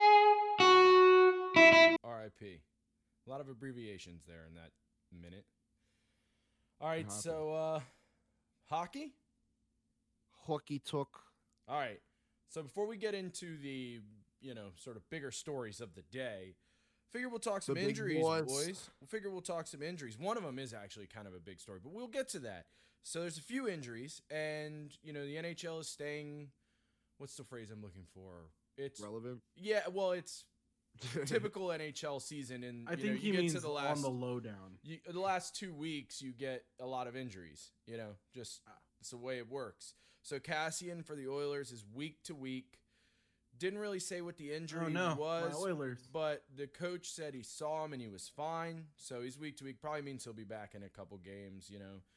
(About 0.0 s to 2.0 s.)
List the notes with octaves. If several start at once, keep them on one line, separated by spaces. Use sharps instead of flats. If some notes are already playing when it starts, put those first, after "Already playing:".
Already playing: G#4
F#4
E4
E4